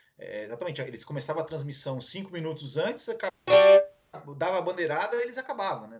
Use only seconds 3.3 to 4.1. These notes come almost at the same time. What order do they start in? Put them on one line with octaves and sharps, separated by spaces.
F#4 D4 G3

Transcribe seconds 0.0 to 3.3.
é, exatamente, eles começavam a transmissão cinco minutos antes,